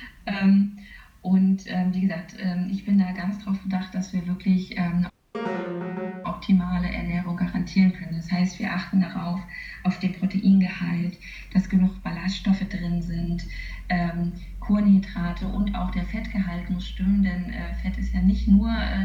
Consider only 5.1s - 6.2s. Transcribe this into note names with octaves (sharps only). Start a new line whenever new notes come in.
A#3
F#3
F3
F3
F#3
F#3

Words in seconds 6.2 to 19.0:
optimale Ernährung garantieren können. Das heißt, wir achten darauf, auf den Proteingehalt, dass genug Ballaststoffe drin sind, Kohlenhydrate und auch der Fettgehalt muss stimmen, denn äh, Fett ist ja nicht nur äh,